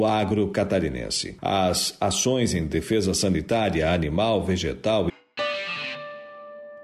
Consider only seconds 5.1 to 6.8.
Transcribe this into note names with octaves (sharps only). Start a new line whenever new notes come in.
B3 D5
G3
F3
D3
C3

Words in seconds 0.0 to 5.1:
agro catarinense. As ações em defesa sanitária animal, vegetal